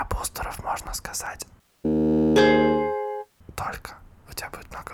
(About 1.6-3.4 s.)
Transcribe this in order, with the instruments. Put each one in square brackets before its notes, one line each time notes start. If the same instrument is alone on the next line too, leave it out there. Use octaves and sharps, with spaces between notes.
[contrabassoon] D#2
[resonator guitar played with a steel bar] G#4 C5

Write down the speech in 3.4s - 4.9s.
только. У тебя будет много